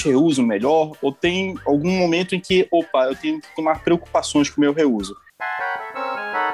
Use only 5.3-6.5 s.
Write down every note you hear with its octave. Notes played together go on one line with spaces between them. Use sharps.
E5 F#5 G#5 A5 C6
A#4 C#5 F#5 G5 B5
A4 E5
C4 C#4 A#4 C#6 E6
G#3 G#5 F6
D#4 A4 A#4 C#5 F#5 B5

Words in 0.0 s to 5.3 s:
reuso, melhor? Ou tem algum momento em que, opa, eu tenho que tomar preocupações com o meu reuso?